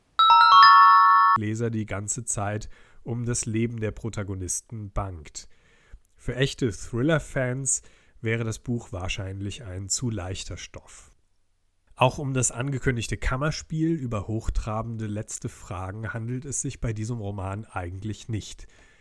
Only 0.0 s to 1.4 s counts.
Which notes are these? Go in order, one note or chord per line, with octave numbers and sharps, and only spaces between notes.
E6
A#5
F6
C#6
A6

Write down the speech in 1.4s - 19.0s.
Leser die ganze Zeit um das Leben der Protagonisten bangt. Für echte Thriller-Fans wäre das Buch wahrscheinlich ein zu leichter Stoff. Auch um das angekündigte Kammerspiel über hochtrabende letzte Fragen handelt es sich bei diesem Roman eigentlich nicht.